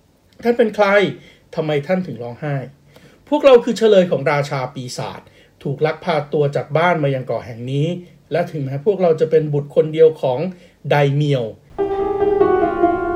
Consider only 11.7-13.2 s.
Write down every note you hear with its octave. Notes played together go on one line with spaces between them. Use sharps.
G4
G#4
G4
F#4
F4
F4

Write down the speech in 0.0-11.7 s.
ท่านเป็นใครทำไมท่านถึงร้องไห้พวกเราคือเฉลยของราชาปีศาจถูกลักพาตัวจากบ้านมายังเกาะแห่งนี้และถึงแม้พวกเราจะเป็นบุตรคนเดียวของไดเมียว